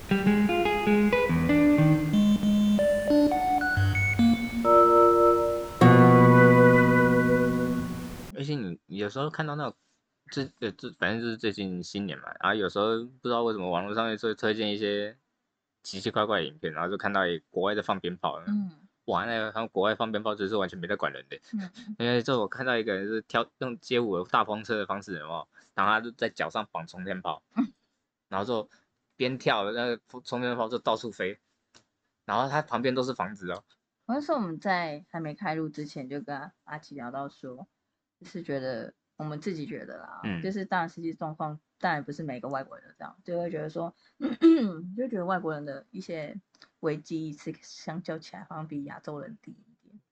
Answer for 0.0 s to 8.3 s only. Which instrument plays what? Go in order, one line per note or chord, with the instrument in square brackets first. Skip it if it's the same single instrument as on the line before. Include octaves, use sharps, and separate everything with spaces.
[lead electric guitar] G3
G#3
F4
G#4
G#3
B4
E2
D4
D#3
[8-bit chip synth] G#3
G#3
D5
D4
F#5
F#6
G2
C#7
A#3
[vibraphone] F4 A#4 D5 A#5 E6
[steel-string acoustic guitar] B2 [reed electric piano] F3 A#3 [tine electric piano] B3 C#6 [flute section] B4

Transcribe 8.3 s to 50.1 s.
而且你你有时候看到那种。这呃这反正就是最近新年嘛，然后有时候不知道为什么网络上面就会推荐一些奇奇怪怪的影片，然后就看到国外在放鞭炮，嗯哇，那个他们国外放鞭炮就是完全没在管人的，嗯，因为这我看到一个人是挑用街舞的大风车的方式，有没有？然后他就在脚上绑冲天炮，然后就边跳那个冲天炮就到处飞，然后它旁边都是房子哦，我那时候我们在还没开录之前，就跟阿阿奇聊到说，就是觉得我们自己觉得啦，嗯。就是当然实际状况当然不是每个外国人都这样，就会觉得说，就觉得外国人的一些危机意识相较起来，好像比亚洲人低一点。